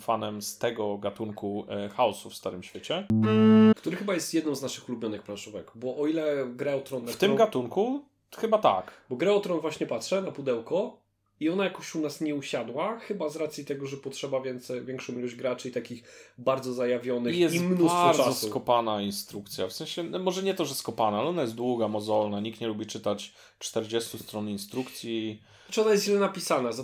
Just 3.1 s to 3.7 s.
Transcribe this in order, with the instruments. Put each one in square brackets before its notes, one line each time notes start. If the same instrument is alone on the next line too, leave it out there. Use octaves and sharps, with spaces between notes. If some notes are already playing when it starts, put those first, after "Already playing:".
Already playing: [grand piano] A2
[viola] A3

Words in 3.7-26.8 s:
Który chyba jest jedną z naszych ulubionych planszówek, bo o ile Gra o Tron... W tym gatunku chyba tak. Bo Gra o Tron właśnie patrzę na pudełko i ona jakoś u nas nie usiadła, chyba z racji tego, że potrzeba więcej, większą ilość graczy i takich bardzo zajawionych I, jest i mnóstwo bardzo czasu. skopana instrukcja. W sensie, no może nie to, że skopana, ale ona jest długa, mozolna. Nikt nie lubi czytać 40 stron instrukcji. Czy ona jest źle napisana, za